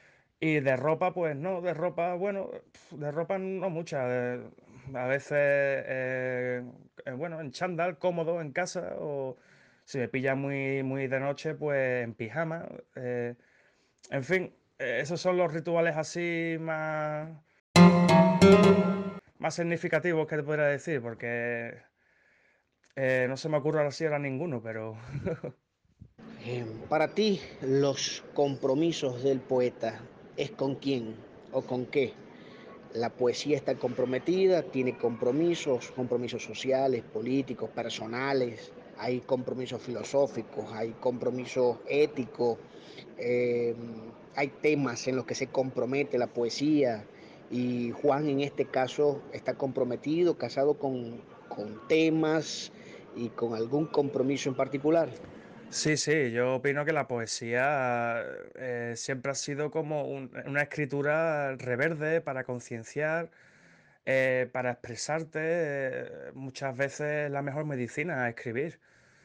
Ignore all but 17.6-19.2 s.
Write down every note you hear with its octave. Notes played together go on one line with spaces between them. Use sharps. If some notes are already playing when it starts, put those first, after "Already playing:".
F3 G3
E3 F#3
G3
G#3
F3 G3